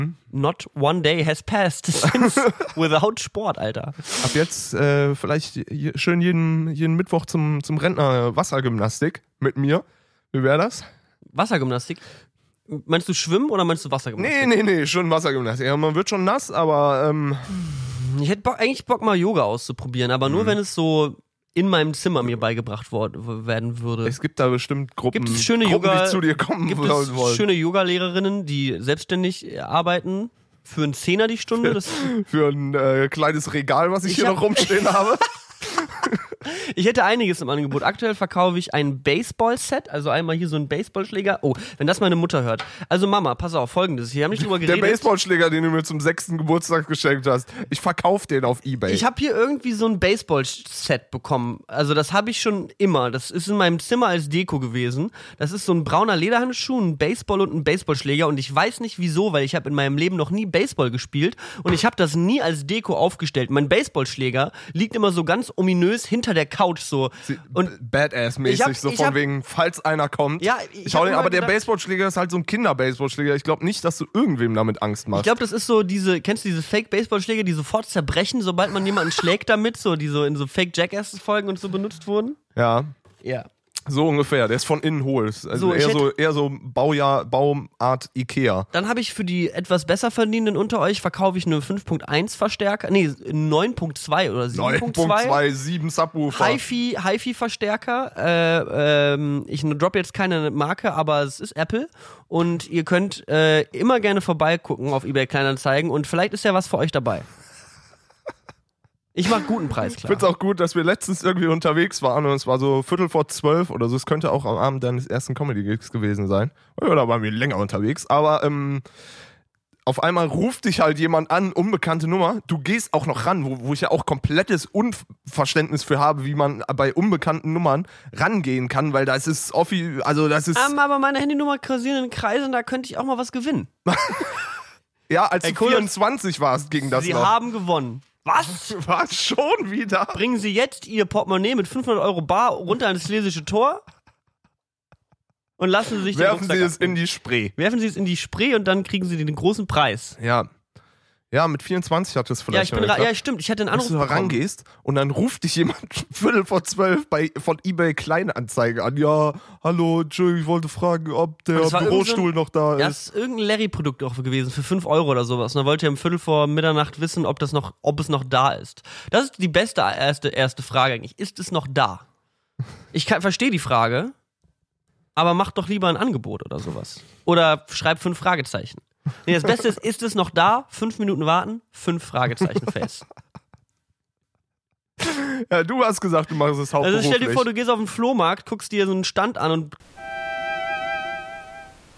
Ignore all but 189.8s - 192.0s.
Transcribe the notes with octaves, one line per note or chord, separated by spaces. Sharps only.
E5 G5